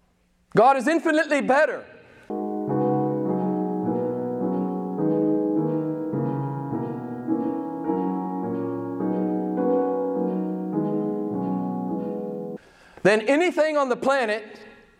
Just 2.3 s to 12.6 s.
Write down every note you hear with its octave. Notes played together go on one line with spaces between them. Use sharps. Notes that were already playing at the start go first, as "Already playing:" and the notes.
Already playing: G#3 D#4 F#4 A#4
C#3 G#3 D#4 F#4 B4
F#3 B3 D#4 G#4
B2 A#3 E4 B4
F#3 C#4 E4 G#4
D#3 G#3 D#4 G#4 B4
D#3 A#3 E4 B4
C#3 E3 A#3
B2 A#3 E4 A#4
E3 A#3 C#4 E4
F#3 C#4 E4 A#4
A#2 A#3 C#4
F#3 B3 D#4 G#4
A#3 C#4 F#4 B4
F#3 A#3 D#4
D#3 G#3 B3 E4 G#4
B2 F#3 C#4
E3 G#3 B3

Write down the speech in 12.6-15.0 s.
than anything on the planet.